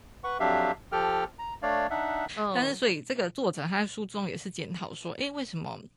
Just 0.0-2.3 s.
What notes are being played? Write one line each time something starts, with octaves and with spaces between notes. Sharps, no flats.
B4 F#5 C#6
F2 F#3 D4 G4 E5 F5
F3 G4 A4 G5 F6
A#5
A3 D4 C#5 D5 F5
D4 D#4 E5 F#5